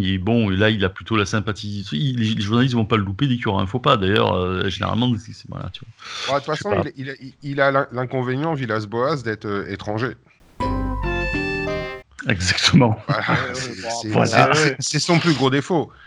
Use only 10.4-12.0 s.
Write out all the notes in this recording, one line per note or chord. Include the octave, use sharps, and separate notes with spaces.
G1 E2 G2 C4 C5 B5
F#1 F4 A5
E1 D2 D4 G4
C4 D#5